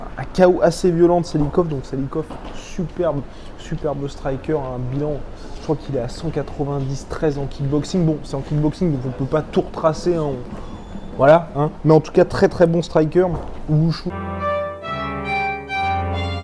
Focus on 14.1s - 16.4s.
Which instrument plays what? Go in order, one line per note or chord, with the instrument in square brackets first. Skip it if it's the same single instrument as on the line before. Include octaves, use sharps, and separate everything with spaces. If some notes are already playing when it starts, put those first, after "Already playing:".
Already playing: [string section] F2 E3 G3
D5
D2 C#3 G3 E5
G5
F2 C#3 G3 G5
F5